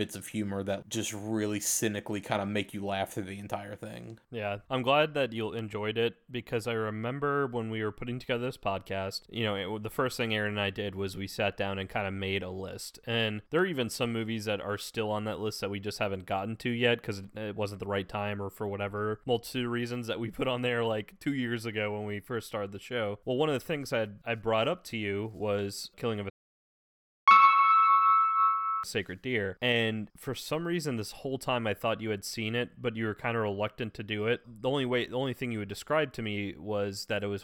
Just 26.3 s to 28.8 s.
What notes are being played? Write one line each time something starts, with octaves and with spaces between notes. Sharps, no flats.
C#6 E6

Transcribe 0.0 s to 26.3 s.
bits of humor that just really cynically kind of make you laugh through the entire thing. Yeah, I'm glad that you enjoyed it because I remember when we were putting together this podcast, you know, it, the first thing Aaron and I did was we sat down and kind of made a list. And there are even some movies that are still on that list that we just haven't gotten to yet because it wasn't the right time or for whatever multitude of reasons that we put on there like two years ago when we first started the show. Well, one of the things I I brought up to you was Killing of a